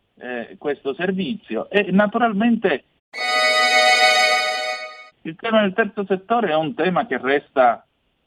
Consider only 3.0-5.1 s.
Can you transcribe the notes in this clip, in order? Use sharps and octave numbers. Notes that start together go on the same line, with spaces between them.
D#5 F#5 D#6 B6 C#7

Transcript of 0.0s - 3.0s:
eh, questo servizio e naturalmente